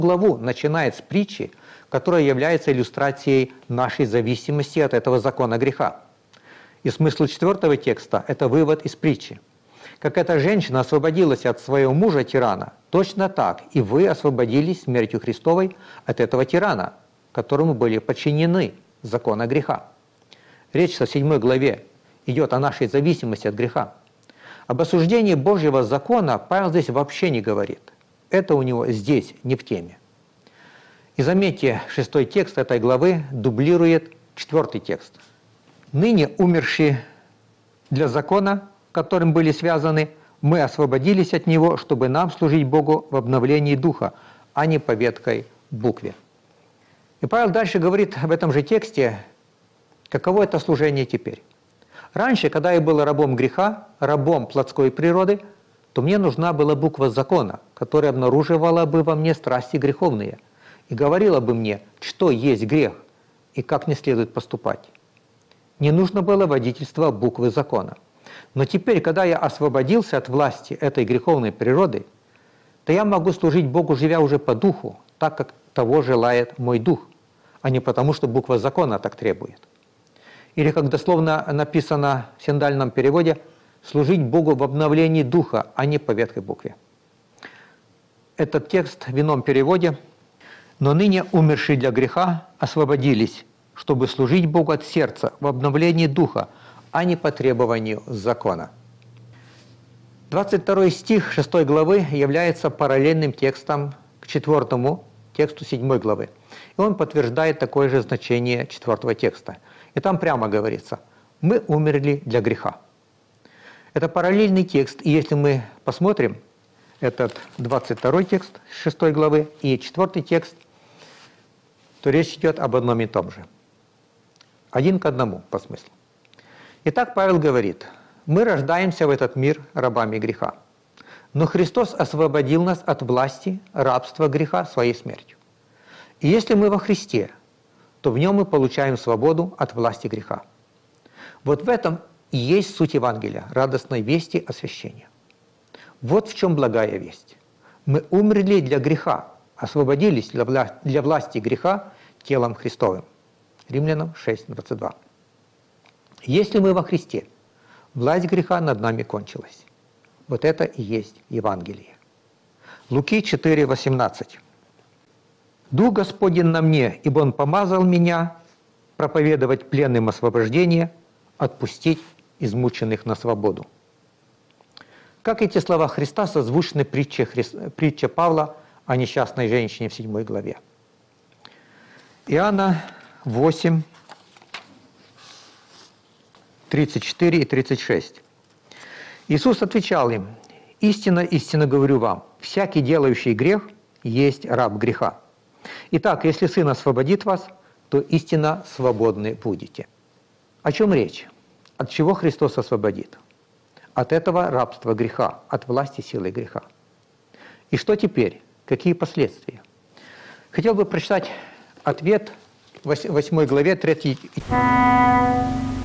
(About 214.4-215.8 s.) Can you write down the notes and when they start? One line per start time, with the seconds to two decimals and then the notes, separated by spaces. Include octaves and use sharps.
214.49 F#1 A#2 B3 C4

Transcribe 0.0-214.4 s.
главу начинает с притчи, которая является иллюстрацией нашей зависимости от этого закона греха. И смысл четвертого текста– это вывод из притчи– как эта женщина освободилась от своего мужа-тирана, точно так и вы освободились смертью Христовой от этого тирана, которому были подчинены закона греха. Речь со 7 главе идет о нашей зависимости от греха. Об осуждении Божьего закона Павел здесь вообще не говорит. Это у него здесь не в теме. И заметьте, шестой текст этой главы дублирует четвертый текст. «Ныне умершие для закона которым были связаны, мы освободились от него, чтобы нам служить Богу в обновлении духа, а не по веткой букве. И Павел дальше говорит в этом же тексте, каково это служение теперь. Раньше, когда я был рабом греха, рабом плотской природы, то мне нужна была буква закона, которая обнаруживала бы во мне страсти греховные и говорила бы мне, что есть грех и как не следует поступать. Не нужно было водительство буквы закона. Но теперь, когда я освободился от власти этой греховной природы, то я могу служить Богу, живя уже по духу, так как того желает мой дух, а не потому, что буква закона так требует. Или, как дословно написано в синдальном переводе, служить Богу в обновлении духа, а не по ветхой букве. Этот текст в ином переводе «Но ныне умершие для греха освободились, чтобы служить Богу от сердца в обновлении духа, а не по требованию закона. 22 стих 6 главы является параллельным текстом к 4 тексту 7 главы. И он подтверждает такое же значение 4 текста. И там прямо говорится «Мы умерли для греха». Это параллельный текст, и если мы посмотрим этот 22 текст 6 главы и 4 текст, то речь идет об одном и том же. Один к одному по смыслу. Итак, Павел говорит, мы рождаемся в этот мир рабами греха. Но Христос освободил нас от власти, рабства греха своей смертью. И если мы во Христе, то в нем мы получаем свободу от власти греха. Вот в этом и есть суть Евангелия, радостной вести освящения. Вот в чем благая весть. Мы умерли для греха, освободились для, вла- для власти греха телом Христовым. Римлянам 6, 22. Если мы во Христе, власть греха над нами кончилась. Вот это и есть Евангелие. Луки 4, 18. «Дух Господень на мне, ибо Он помазал меня проповедовать пленным освобождение, отпустить измученных на свободу». Как эти слова Христа созвучны притче, Христ... притче Павла о несчастной женщине в 7 главе. Иоанна 8, 34 и 36. Иисус отвечал им, «Истинно, истинно говорю вам, всякий делающий грех есть раб греха. Итак, если Сын освободит вас, то истинно свободны будете». О чем речь? От чего Христос освободит? От этого рабства греха, от власти силы греха. И что теперь? Какие последствия? Хотел бы прочитать ответ в 8 главе 3 и